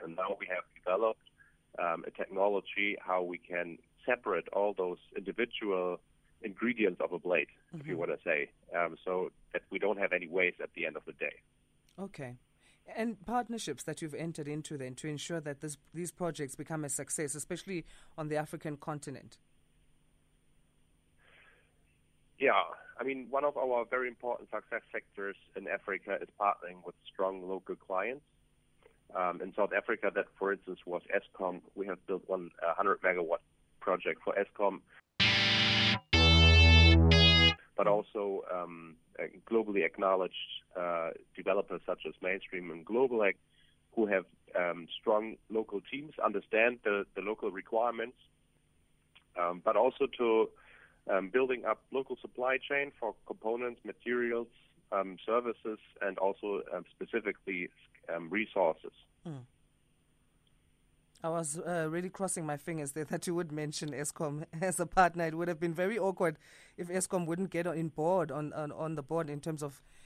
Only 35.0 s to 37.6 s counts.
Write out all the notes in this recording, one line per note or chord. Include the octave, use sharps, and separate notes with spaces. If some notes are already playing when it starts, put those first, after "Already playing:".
A2 G3
E2 A4
G#4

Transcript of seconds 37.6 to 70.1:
but mm. also um, globally acknowledged uh, developers such as Mainstream and Globeleq, who have um, strong local teams, understand the, the local requirements, um, but also to um, building up local supply chain for components, materials, um, services, and also um, specifically resources. Mm. I was uh, really crossing my fingers there that you would mention Eskom as a partner. It would have been very awkward if Eskom wouldn't get on board on, on, on the board in terms of